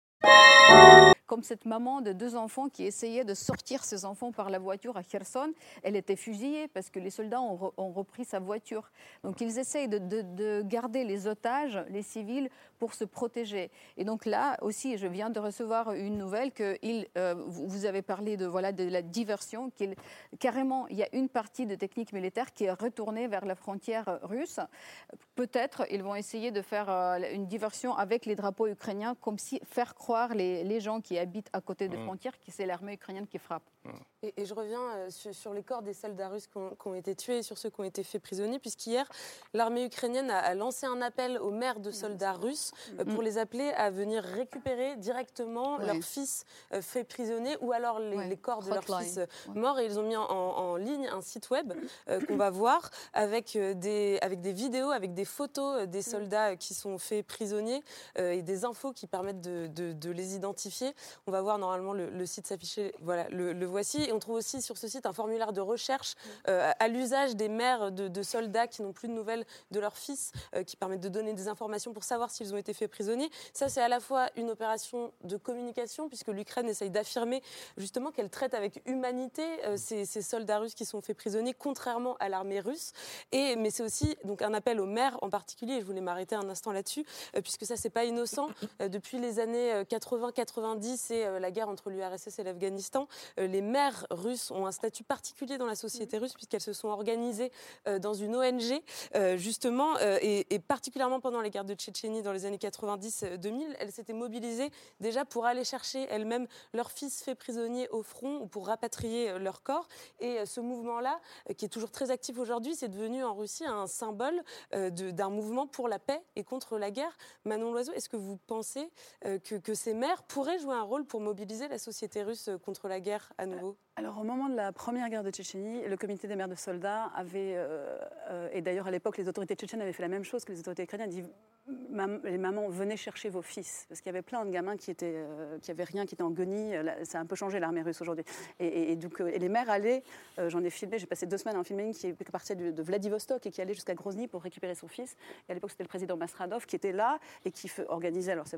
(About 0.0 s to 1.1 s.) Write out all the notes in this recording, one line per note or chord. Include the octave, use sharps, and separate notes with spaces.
C#5 D#5 G#5 C6 E6 A#6
D#2 A3 F#4 G4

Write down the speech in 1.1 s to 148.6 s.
Comme cette maman de deux enfants qui essayait de sortir ses enfants par la voiture à Kherson, elle était fusillée parce que les soldats ont, re- ont repris sa voiture. Donc ils essayent de, de- de garder les otages, les civils, pour se protéger. Et donc là aussi, je viens de recevoir une nouvelle que il, euh, vous avez parlé de voilà de la diversion, qu'il carrément il y a une partie de technique militaire qui est retournée vers la frontière russe. Peut-être ils vont essayer de faire euh, une diversion avec les drapeaux ukrainiens, comme si faire croire les, les gens qui habitent à côté des Mm. frontières que c'est l'armée ukrainienne qui frappe. Et, et je reviens euh, sur, sur les corps des soldats russes qui ont, qui ont été tués et sur ceux qui ont été faits prisonniers, puisqu'hier, l'armée ukrainienne a, a lancé un appel aux mères de soldats russes euh, pour Mm. les appeler à venir récupérer directement Ouais. leurs fils euh, faits prisonniers ou alors les, les corps de leurs fils euh, morts. Et ils ont mis en, en ligne un site web qu'on va voir avec, des, avec des vidéos, avec des photos des soldats qui sont faits prisonniers et des infos qui permettent de, de- de les identifier. On va voir normalement le, le site s'afficher. Voilà, le, le voici. Et on trouve aussi sur ce site un formulaire de recherche euh, à l'usage des mères de, soldats qui n'ont plus de nouvelles de leurs fils, euh, qui permettent de donner des informations pour savoir s'ils ont été faits prisonniers. Ça, c'est à la fois une opération de communication, puisque l'Ukraine essaye d'affirmer justement qu'elle traite avec humanité euh, ces, soldats russes qui sont faits prisonniers, contrairement à l'armée russe. Et, mais c'est aussi donc un appel aux mères en particulier, et je voulais m'arrêter un instant là-dessus, puisque ça, c'est pas innocent. Depuis les années 80-90 et la guerre entre l'URSS et l'Afghanistan, les les mères russes ont un statut particulier dans la société russe puisqu'elles se sont organisées dans une ONG, justement, et, et, particulièrement pendant les guerres de Tchétchénie dans les années 90-2000, elles s'étaient mobilisées déjà pour aller chercher elles-mêmes leurs fils faits prisonniers au front ou pour rapatrier leur corps. Et ce mouvement-là, qui est toujours très actif aujourd'hui, c'est devenu en Russie un symbole d'un mouvement pour la paix et contre la guerre. Manon Loiseau, est-ce que vous pensez que, que ces mères pourraient jouer un rôle pour mobiliser la société russe contre la guerre à alors au moment de la première guerre de Tchétchénie, le comité des mères de soldats avait, euh, euh, et d'ailleurs à l'époque les autorités tchétchènes avaient fait la même chose que les autorités ukrainiennes, dit les mamans, venez chercher vos fils. Parce qu'il y avait plein de gamins qui étaient, euh, rien, qui étaient en guenilles. Ça a un peu changé l'armée russe aujourd'hui. Et, donc, les mères allaient, j'en ai filmé, j'ai passé deux semaines à en filmer qui partait de, de Vladivostok et qui allait jusqu'à Grozny pour récupérer son fils. Et à l'époque, c'était le président Masradov qui était là et qui organisait, alors c'est